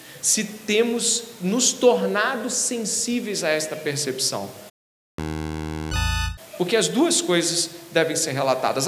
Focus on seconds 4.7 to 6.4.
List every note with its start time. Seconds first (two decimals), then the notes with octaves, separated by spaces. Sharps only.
5.18 D#2
5.91 A1 E2 A5 D#6 F#6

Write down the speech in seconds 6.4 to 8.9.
Porque as duas coisas devem ser relatadas.